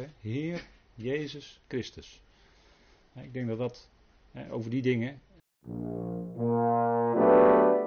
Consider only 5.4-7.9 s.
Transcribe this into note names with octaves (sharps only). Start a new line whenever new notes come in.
A#1
A#2
F#3 A3 B3 D4 G4 B4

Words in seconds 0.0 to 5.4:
Hè. Heer Jezus Christus. Ik denk dat dat, over die dingen